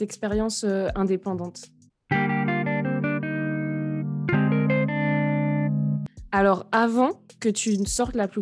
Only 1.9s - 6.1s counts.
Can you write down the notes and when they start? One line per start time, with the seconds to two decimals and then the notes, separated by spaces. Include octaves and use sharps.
2.11 D3 G3 A#3 G4
2.29 G4
2.48 F4
2.66 D4
2.85 C4
3.04 D4
3.23 D#4
4.29 F4
4.32 D3 G#3 C4 G4
4.52 A#4
4.70 C5
4.88 D4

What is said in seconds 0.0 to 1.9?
expérience euh, indépendante?